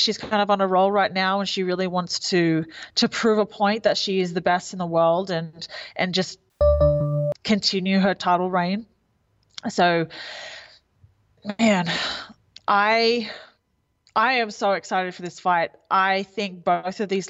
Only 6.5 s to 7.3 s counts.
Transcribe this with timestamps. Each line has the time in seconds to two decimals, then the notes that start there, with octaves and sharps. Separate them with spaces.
6.61 D2 D5
6.81 D3 D5
7.00 D3